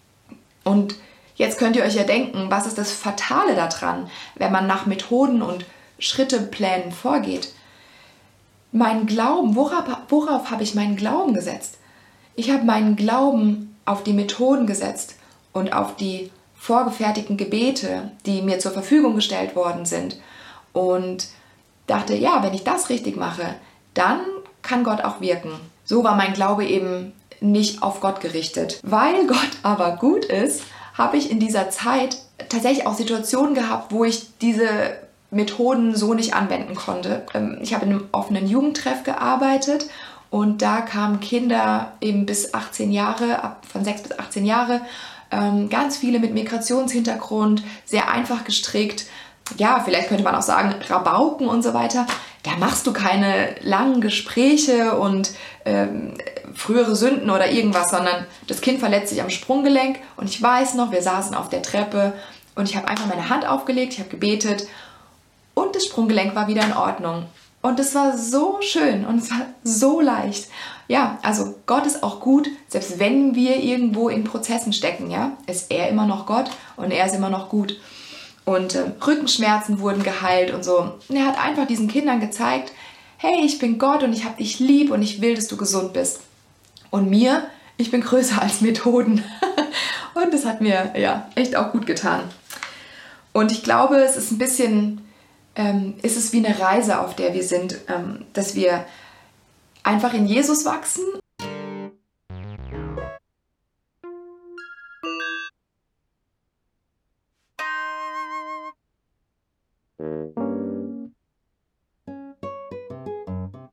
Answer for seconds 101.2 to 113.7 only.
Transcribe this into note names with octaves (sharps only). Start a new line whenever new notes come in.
D3 G3 A#4
F#2
G#2
C2
D#2 C#3
C#5 E5
F4
F6 G#6
E4 B4 D6 F7
G6 G#6
D#4 C6
D#2
G2 A#3 C#4
C#4
C#5
B4
C3
G#4
F#2
C3